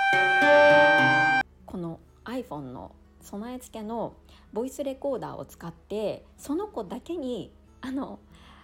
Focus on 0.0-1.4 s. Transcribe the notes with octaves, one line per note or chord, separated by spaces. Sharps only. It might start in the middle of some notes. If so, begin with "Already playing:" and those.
Already playing: G5
F#3
D4
D#3
C3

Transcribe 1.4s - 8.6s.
この iPhone の備え付けの ボイスレコーダーを使ってその子だけにあの